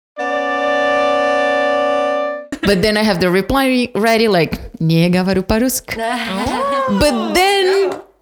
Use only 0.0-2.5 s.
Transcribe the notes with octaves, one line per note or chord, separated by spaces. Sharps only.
B3 C#4 D5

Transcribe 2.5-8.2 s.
but then I have the reply ready, like nie говорю по-русски. But then,